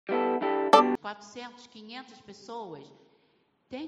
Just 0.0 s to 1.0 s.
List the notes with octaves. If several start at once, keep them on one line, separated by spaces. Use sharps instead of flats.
G3 B3 E4 A4
G2 G3 E4 A4
B2 G3 D4 A4 D5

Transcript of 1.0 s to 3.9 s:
quatrocentos, quinhentas pessoas, tem